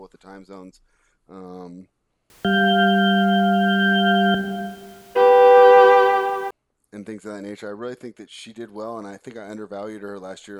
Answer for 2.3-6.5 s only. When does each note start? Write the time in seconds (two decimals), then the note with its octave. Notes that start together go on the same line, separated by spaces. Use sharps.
2.45 G3 F5 G6
5.16 G4 B4